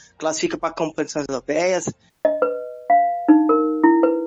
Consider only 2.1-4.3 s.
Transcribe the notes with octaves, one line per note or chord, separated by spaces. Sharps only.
D#5
B4
F5
D#4
A#4
E4
B4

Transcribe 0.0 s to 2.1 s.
classifica para competições europeias.